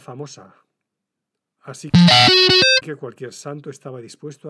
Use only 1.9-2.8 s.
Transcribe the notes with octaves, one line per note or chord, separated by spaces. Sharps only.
F3
D#5 F#5
F#4
F#4
C5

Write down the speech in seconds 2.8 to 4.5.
que cualquier santo estaba dispuesto